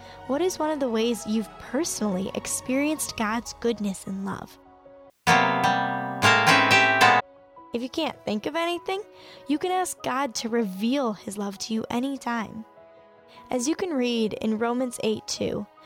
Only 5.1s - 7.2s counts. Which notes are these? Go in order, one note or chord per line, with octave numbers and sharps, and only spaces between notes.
C3 F#3 A#3 B3
G3
A2 G#3 A#3 A#4 A5
C4 C#4 D#4 B4 E5
G4 E5
A#2 G#3 B3 A4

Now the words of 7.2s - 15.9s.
If you can't think of anything, you can ask God to reveal His love to you anytime. As you can read in Romans 8 2,